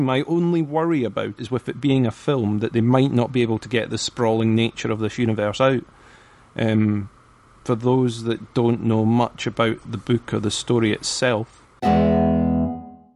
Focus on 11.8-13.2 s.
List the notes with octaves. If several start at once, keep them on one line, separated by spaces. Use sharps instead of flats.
E2 G#3 B3 D#5 E5 F#5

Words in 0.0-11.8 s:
My only worry about is with it being a film that they might not be able to get the sprawling nature of this universe out. Um, for those that don't know much about the book or the story itself,